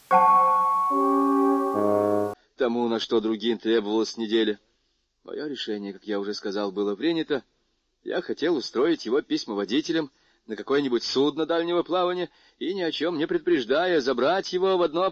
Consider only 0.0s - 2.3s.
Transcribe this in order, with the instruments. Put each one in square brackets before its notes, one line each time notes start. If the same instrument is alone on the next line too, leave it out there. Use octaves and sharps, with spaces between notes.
[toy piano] C5 F#5 A5 [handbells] C#6
[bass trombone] C#4 [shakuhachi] G4
[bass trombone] G#2